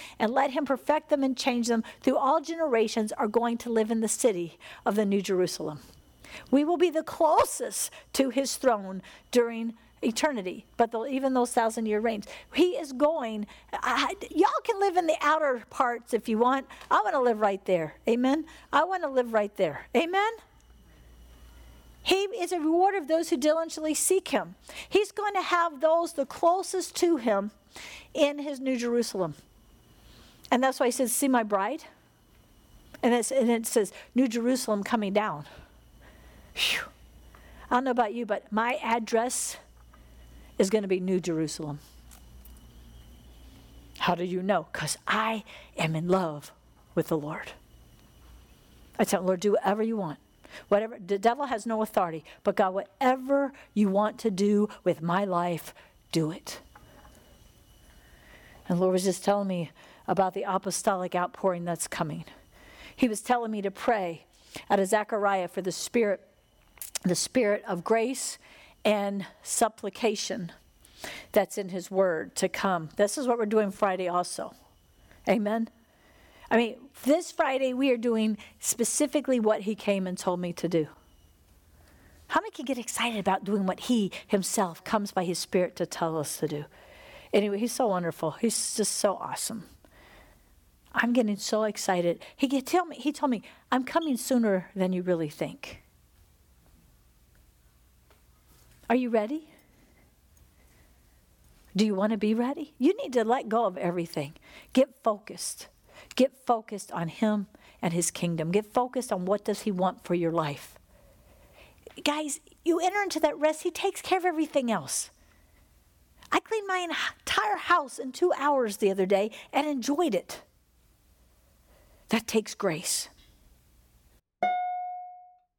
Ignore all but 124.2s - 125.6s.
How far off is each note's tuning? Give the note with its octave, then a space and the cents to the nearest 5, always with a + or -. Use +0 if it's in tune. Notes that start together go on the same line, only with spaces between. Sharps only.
F#5 -40